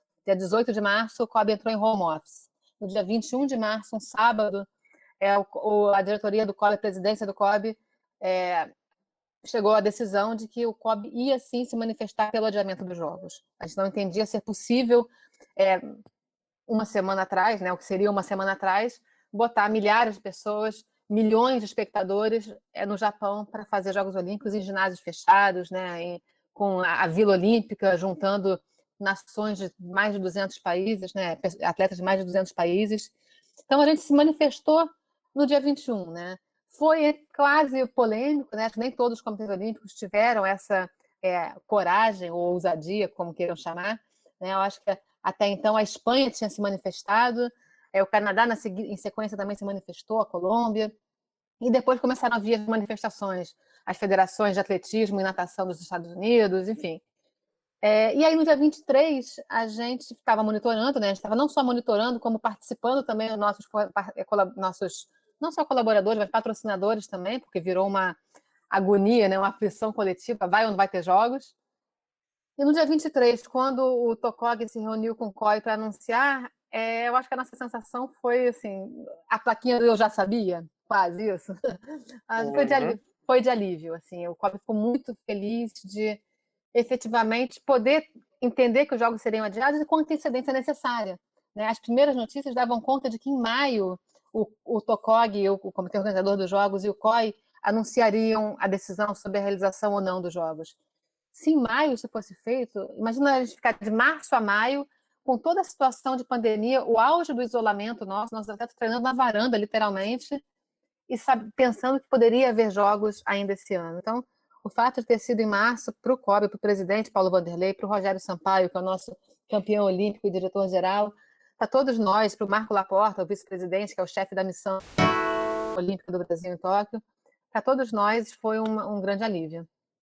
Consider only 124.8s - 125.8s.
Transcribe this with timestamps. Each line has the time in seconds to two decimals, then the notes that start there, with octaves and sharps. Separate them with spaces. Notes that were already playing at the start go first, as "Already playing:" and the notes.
124.98 A3 E4 F#4 B4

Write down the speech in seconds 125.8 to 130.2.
olímpica do Brasil em Tóquio, para todos nós foi um, grande alívio.